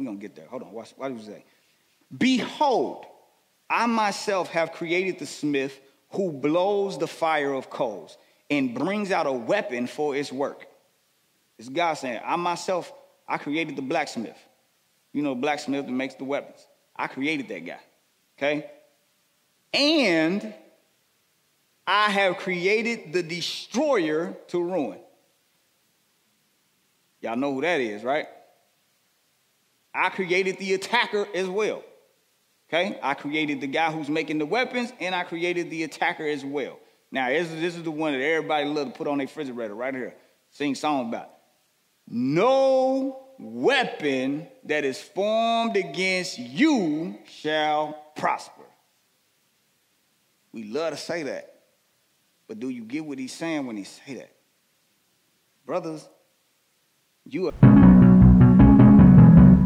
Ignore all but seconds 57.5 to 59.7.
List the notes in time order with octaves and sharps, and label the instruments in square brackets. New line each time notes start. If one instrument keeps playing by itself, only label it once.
[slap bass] B2 G#3 C#4
C#4
B1 F#3 B3
B2
B1
B2
B1 G#3 C#4
B2 G#3 C#4
C#2 F#3 B3
B2 E3 G#3
C#2 F#3 B3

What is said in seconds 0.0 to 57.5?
gonna get there. Hold on. Watch, what does he say? Behold, I myself have created the smith who blows the fire of coals and brings out a weapon for its work. It's God saying, I myself, I created the blacksmith. You know, blacksmith that makes the weapons. I created that guy. Okay? And I have created the destroyer to ruin. Y'all know who that is, right? I created the attacker as well. Okay? I created the guy who's making the weapons, and I created the attacker as well. Now, this is, this is the one that everybody love to put on their refrigerator right here. Sing song about. No weapon that is formed against you shall prosper. We love to say that. But do you get what he's saying when he say that? Brothers, you